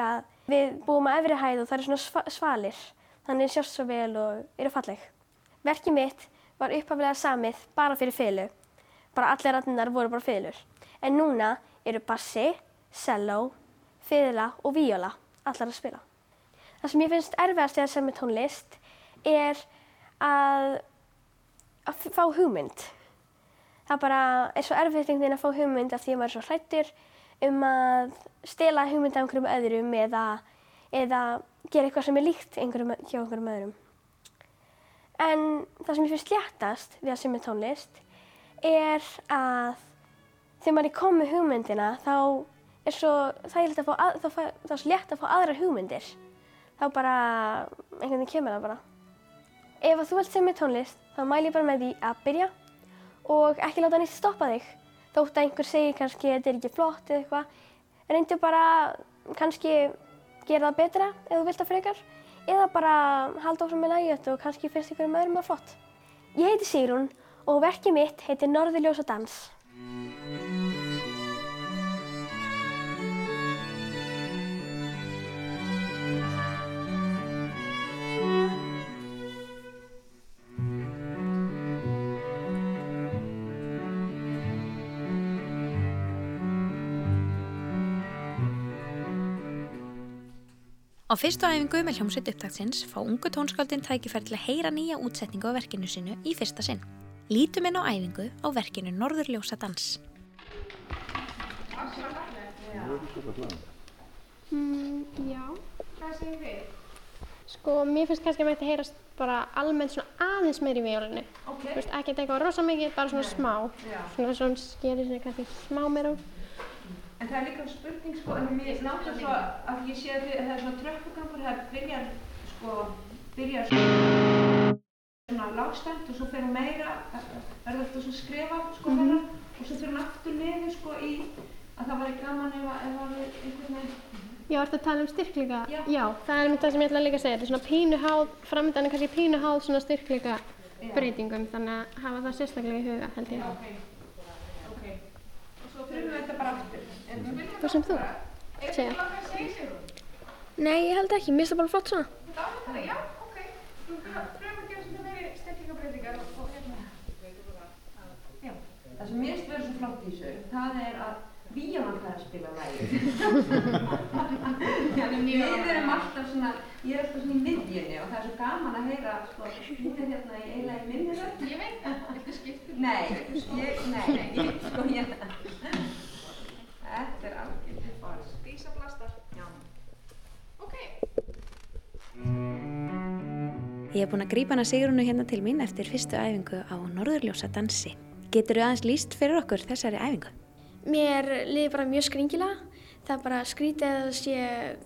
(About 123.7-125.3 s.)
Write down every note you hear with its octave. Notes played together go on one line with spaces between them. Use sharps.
C3 G#3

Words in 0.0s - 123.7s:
að við búum að efri hæð og það eru svona svalir þannig sjást svo vel og eru falleg. Verkið mitt var upphaflega samið bara fyrir fylgu, bara allir ratninnar voru bara fylgur en núna eru bassi, cello, fiðla og víóla allar að spila. Það sem ég finnst erfiðast þegar sem er tónlist er að, að fá hugmynd. Það bara er svo erfitt einhvern veginn að fá hugmynd af því að maður er svo hrættur um að stela hugmynd af einhverjum öðrum eða, eða gera eitthvað sem er líkt einhverjum, hjá einhverjum öðrum. En það sem ég finnst léttast við að semja tónlist er að þegar maður er komið hugmyndina þá er svo að að, þá, þá er svo létt að fá aðra hugmyndir. Þá bara, einhvern veginn kemur það bara. Ef þú vilt semja tónlist, þá mæl ég bara með því að byrja og ekki láta nýtt stoppa þig. Þótt að einhver segir kannski að þetta er ekki flott eða eitthvað. Reyndu bara kannski gera það betra ef þú vilt það frekar. Eða bara halda áfram með lægjött og kannski finnst ykkur um öðrum að flott. Ég heiti Sigrun og verkið mitt heitir Norðurljósa dans. Á fyrstu æfingu með hljómsveit upptaktsins fá ungu tónskáldin tækifæri til að heyra nýja útsetningu á verkinu sinu í fyrsta sinn. Lítum inn á æfingu á verkinu Norðurljósa dans. Mm, já. Hvað segir þið? Sko, mér finnst kannski að mætti heyrast bara almennt svona aðeins meir í vélunni. Ok. Þú veist, ekkert eitthvað rosa mikið, bara svona smá. Já. Svona svona skerir sig kannski smá meira úr. En það er líka spurning sko, en mér náttúrulega svo að ég sé að það er svona tröppugangur, það byrjar sko, byrjar